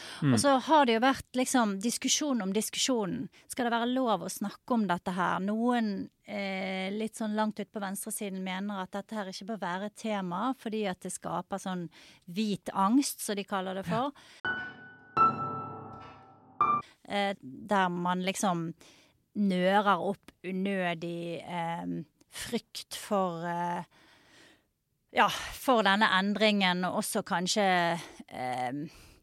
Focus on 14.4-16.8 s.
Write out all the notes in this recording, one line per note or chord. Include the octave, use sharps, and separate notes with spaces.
F#6
E6
D6